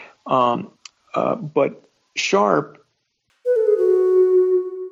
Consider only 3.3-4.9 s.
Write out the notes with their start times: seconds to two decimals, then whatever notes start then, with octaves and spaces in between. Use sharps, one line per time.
3.46 B4
3.56 A4
3.67 G#4
3.78 F#4